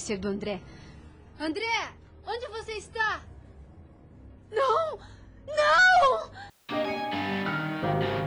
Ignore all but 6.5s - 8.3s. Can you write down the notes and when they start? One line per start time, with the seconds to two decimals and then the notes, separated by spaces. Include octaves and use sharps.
6.70 A#3 D4 G4 D#5
6.85 G#5 D#6 C#7
7.13 G2 G3 B3
7.46 D#3 F6 B6 C#7
7.82 G#1 G4 F5
8.03 F#2 C#3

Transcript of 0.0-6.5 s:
ser do André. André, onde você está? Não! Não!